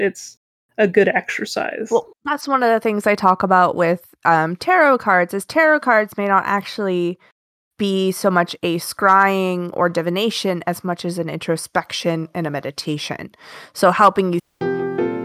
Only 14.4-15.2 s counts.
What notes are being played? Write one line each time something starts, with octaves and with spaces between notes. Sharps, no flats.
C3 F3 C4 G4
G4
A#2 G3 C4 F4 A4